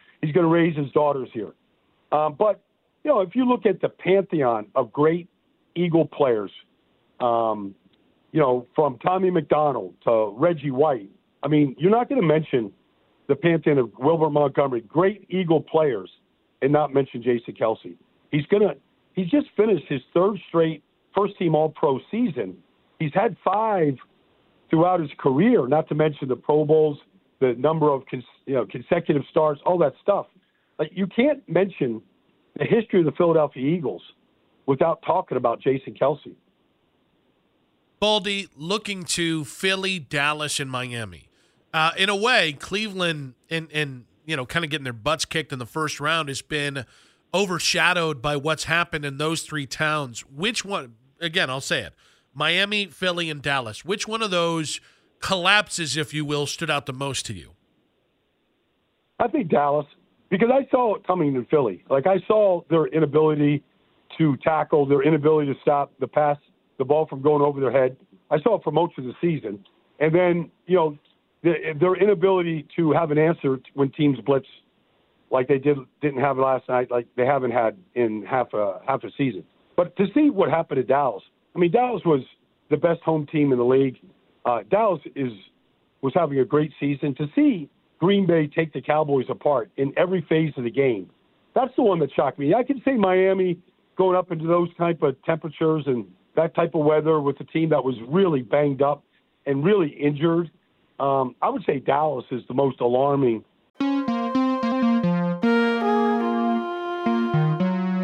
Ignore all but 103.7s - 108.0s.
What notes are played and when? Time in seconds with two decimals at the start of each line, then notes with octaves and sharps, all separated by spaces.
103.80 C#4 C5
104.08 A#3
104.35 C4
104.63 A#3
104.72 C4
104.82 A#3
105.03 F3
105.43 A#3 A#4
105.85 G#4
106.25 F4
107.06 A#3
107.33 D#3
107.60 F#3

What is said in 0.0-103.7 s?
He's to raise his daughters here. Um, but, you know, if you look at the pantheon of great Eagle players, um, you know, from Tommy McDonald to Reggie White, I mean, you're not going to mention the pantheon of Wilbert Montgomery, great Eagle players, and not mention Jason Kelce. He's to, he's just finished his third straight first team All Pro season. He's had five throughout his career, not to mention the Pro Bowls the number of cons- you know consecutive starts, all that stuff. Like you can't mention the history of the Philadelphia Eagles without talking about Jason Kelce. Baldy looking to Philly, Dallas, and Miami. Uh, in a way, Cleveland and and you know kind of getting their butts kicked in the first round has been overshadowed by what's happened in those three towns. Which one? Again, I'll say it: Miami, Philly, and Dallas. Which one of those? collapses, if you will, stood out the most to you? I think Dallas, because I saw it coming in Philly. Like I saw their inability to tackle, their inability to stop the pass, the ball from going over their head. I saw it for most of the season. And then, you know, their inability to have an answer when teams blitz like they did didn't have last night, like they haven't had in half a half a season. But to see what happened to Dallas, I mean, Dallas was the best home team in the league. Uh, Dallas is was having a great season. To see Green Bay take the Cowboys apart in every phase of the game, that's the one that shocked me. I can say Miami going up into those type of temperatures and that type of weather with a team that was really banged up and really injured. Um, I would say Dallas is the most alarming